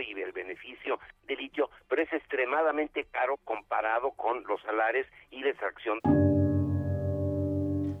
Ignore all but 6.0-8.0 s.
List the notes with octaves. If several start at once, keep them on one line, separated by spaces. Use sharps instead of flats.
F#1 G2 G#5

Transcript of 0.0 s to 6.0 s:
y el beneficio de litio, pero es extremadamente caro comparado con los salares y la extracción